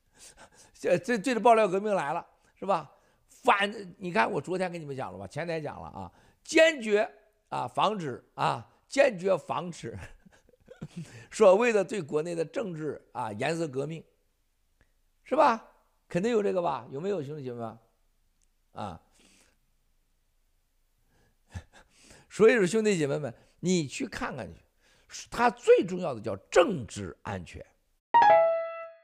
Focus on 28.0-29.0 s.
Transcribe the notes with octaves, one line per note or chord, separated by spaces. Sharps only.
A#5
G#5
E5